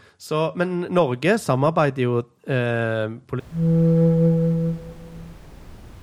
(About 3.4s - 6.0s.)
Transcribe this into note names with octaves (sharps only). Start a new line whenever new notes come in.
E3